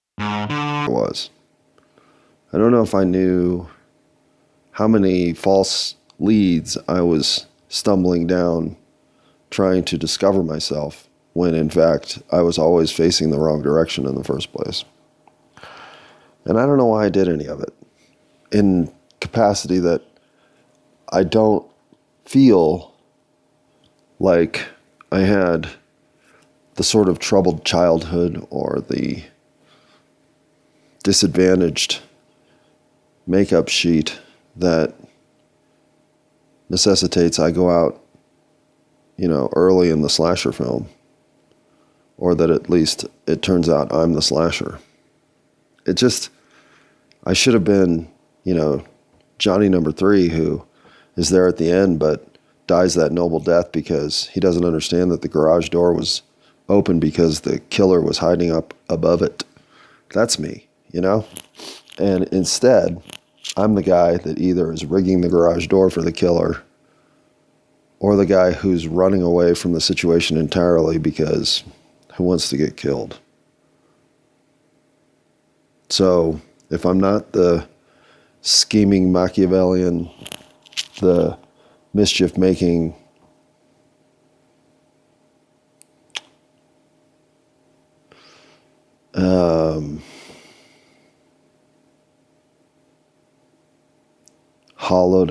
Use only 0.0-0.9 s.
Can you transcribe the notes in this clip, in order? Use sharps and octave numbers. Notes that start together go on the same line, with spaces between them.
G#2
D3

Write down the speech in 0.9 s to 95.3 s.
was. I don't know if I knew how many false leads I was stumbling down trying to discover myself when in fact I was always facing the wrong direction in the first place. And I don't know why I did any of it in capacity that I don't feel like I had the sort of troubled childhood or the disadvantaged makeup sheet that necessitates I go out, you know, early in the slasher film, or that at least it turns out I'm the slasher. It just, I should have been, you know, Johnny number three who is there at the end but dies that noble death because he doesn't understand that the garage door was open because the killer was hiding up above it. That's me, you know? And instead, I'm the guy that either is rigging the garage door for the killer or the guy who's running away from the situation entirely because who wants to get killed? So if I'm not the scheming Machiavellian, the mischief making um, hollowed